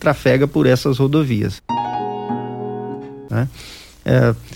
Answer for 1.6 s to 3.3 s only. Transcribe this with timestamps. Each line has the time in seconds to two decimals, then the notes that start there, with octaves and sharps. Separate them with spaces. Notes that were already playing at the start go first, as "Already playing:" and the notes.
1.69 B2 A#5
1.77 G#5
1.85 F#5
1.93 G#5
1.99 G#3
2.29 B2 G#5
2.59 G#3
2.89 C#3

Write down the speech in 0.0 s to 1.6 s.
trafega por essas rodovias.